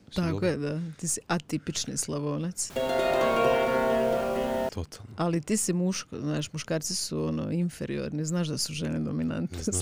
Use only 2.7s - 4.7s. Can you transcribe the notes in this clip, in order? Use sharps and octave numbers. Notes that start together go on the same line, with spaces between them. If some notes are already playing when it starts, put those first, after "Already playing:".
C3 C#5
F5
G3 D#5
C5
A#3 C#5
A#4
C3 C5
C3
A#3
G3
C3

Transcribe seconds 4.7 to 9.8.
Totalno. Ali ti si muško, znaš, muškarci su ono inferiorni, znaš da su žene dominantne Znam.